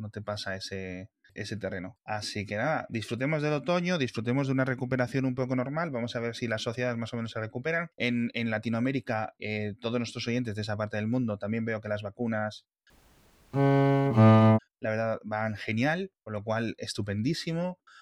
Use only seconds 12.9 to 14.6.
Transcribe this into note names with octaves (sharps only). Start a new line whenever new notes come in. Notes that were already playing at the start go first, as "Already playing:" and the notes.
C#3
A2